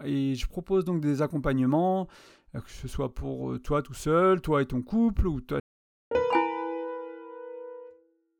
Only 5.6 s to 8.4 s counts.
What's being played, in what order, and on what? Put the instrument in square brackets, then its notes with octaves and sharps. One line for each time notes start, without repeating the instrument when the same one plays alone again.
[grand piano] A#4 B4
[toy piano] E4 G#5 B5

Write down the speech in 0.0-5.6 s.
Et je propose donc des accompagnements, euh, que ce soit pour euh, toi tout seul, toi et ton couple, ou ta